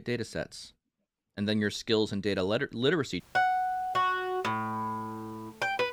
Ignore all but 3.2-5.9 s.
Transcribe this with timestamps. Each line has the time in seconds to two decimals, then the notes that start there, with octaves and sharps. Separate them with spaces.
3.35 F#5
3.95 F#4
4.45 A2
5.62 G5
5.79 B4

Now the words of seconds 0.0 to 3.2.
data sets and then your skills and data liter- literacy